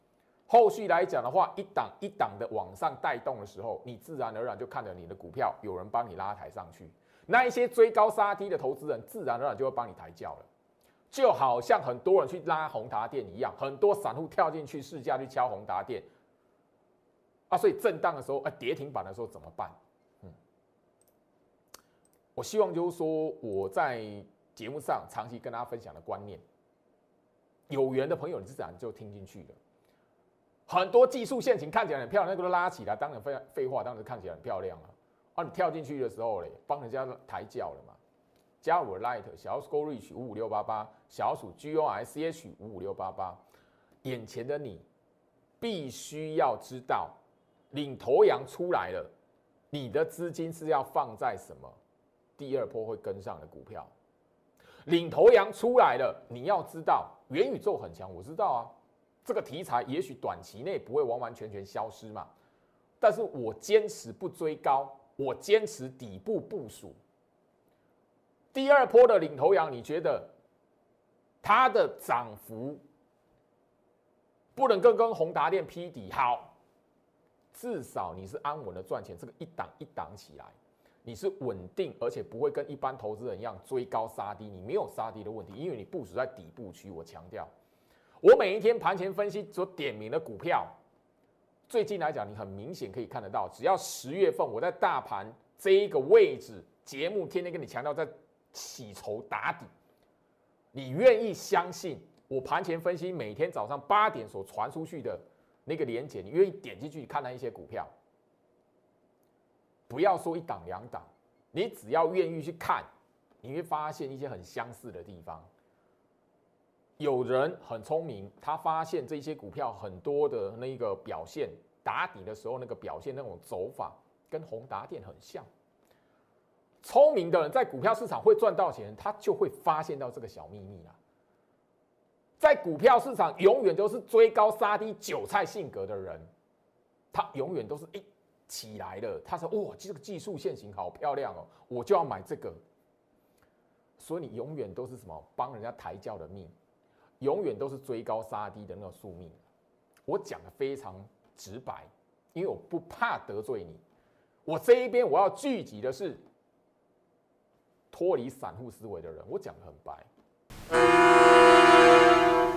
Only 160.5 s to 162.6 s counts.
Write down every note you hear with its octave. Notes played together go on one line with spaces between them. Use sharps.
B2 E3 F4